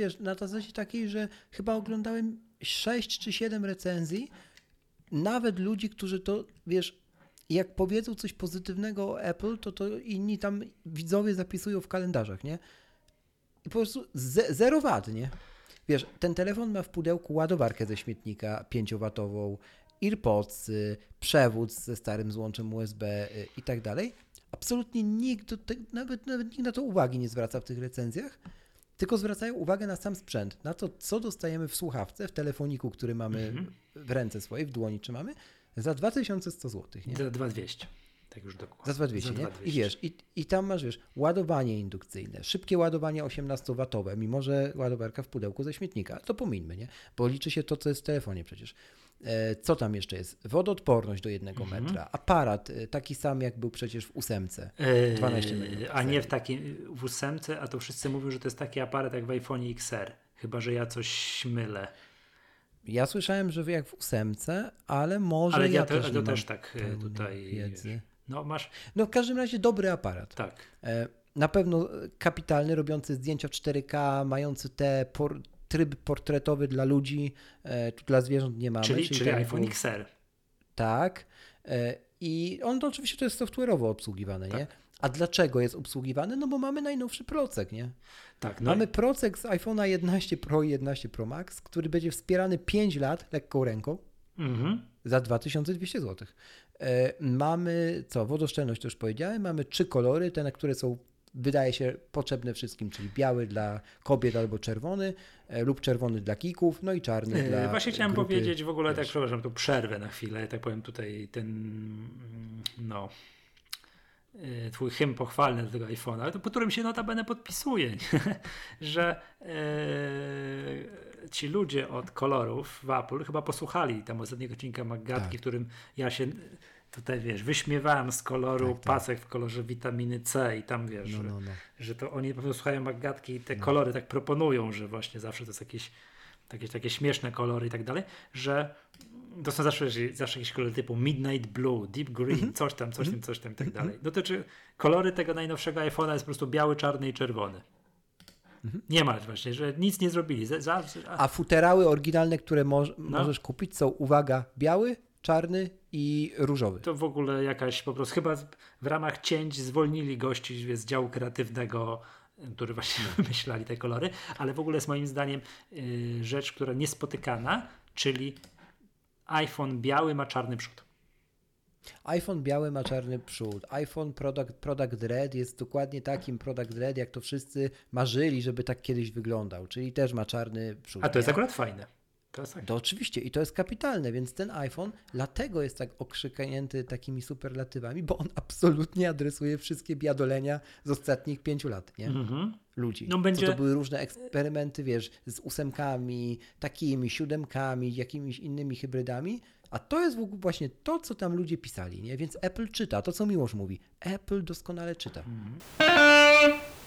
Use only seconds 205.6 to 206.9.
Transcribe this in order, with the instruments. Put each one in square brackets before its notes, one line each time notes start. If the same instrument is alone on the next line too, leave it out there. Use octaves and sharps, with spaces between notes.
[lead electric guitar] D#4
F4
D4